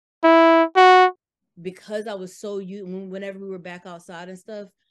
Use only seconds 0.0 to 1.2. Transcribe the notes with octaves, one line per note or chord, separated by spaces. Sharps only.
E4
F#4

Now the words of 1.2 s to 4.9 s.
because I was so used whenever we were back outside and stuff,